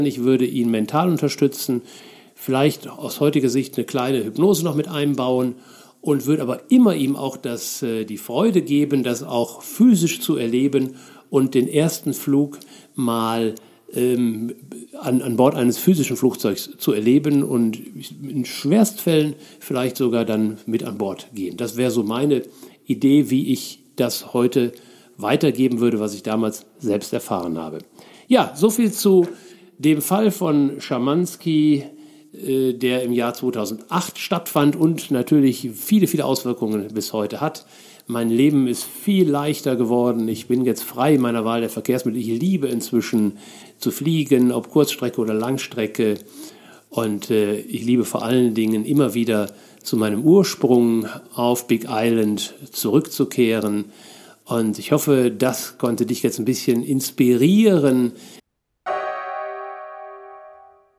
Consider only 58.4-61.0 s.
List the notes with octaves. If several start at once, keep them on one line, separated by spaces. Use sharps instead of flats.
G4 C#5 D#5 E5 F#5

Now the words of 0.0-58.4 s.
Ich würde ihn mental unterstützen, vielleicht aus heutiger Sicht eine kleine Hypnose noch mit einbauen und wird aber immer ihm auch das, äh, die Freude geben, das auch physisch zu erleben und den ersten Flug mal ähm, an, an Bord eines physischen Flugzeugs zu erleben und in Schwerstfällen vielleicht sogar dann mit an Bord gehen. Das wäre so meine Idee, wie ich das heute weitergeben würde, was ich damals selbst erfahren habe. Ja, so viel zu dem Fall von Schamanski, äh, der im Jahr 2008 stattfand und natürlich viele, viele Auswirkungen bis heute hat. Mein Leben ist viel leichter geworden. Ich bin jetzt frei in meiner Wahl der Verkehrsmittel. Ich liebe inzwischen zu fliegen, ob Kurzstrecke oder Langstrecke. Und äh, ich liebe vor allen Dingen immer wieder zu meinem Ursprung auf Big Island zurückzukehren. Und ich hoffe, das konnte dich jetzt ein bisschen inspirieren,